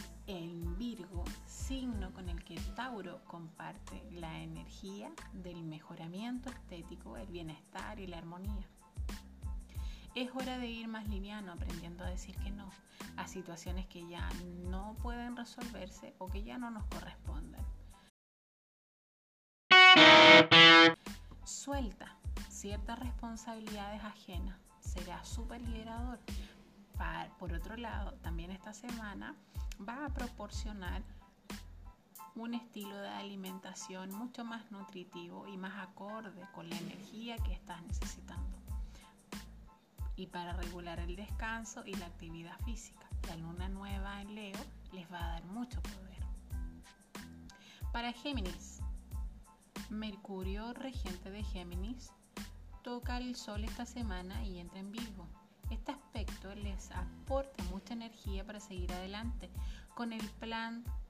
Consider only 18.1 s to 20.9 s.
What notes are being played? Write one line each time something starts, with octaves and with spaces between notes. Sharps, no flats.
F#4
E3 D#4
E3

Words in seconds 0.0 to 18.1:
en Virgo, signo con el que Tauro comparte la energía del mejoramiento estético, el bienestar y la armonía. Es hora de ir más liviano, aprendiendo a decir que no a situaciones que ya no pueden resolverse o que ya no nos corresponden.